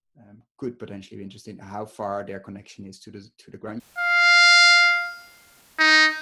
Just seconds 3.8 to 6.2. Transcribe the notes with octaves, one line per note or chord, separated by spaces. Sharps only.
F5
D#4